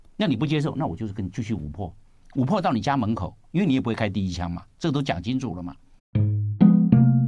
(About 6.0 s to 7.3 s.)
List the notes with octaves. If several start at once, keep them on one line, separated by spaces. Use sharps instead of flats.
G#2
F3 G#3 B3
C3 F#3 A3 A#3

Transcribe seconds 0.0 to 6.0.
那你不接受，那我就是跟你继续五破，五破到你家门口，因为你也不会开第一枪嘛，这个都讲清楚了嘛。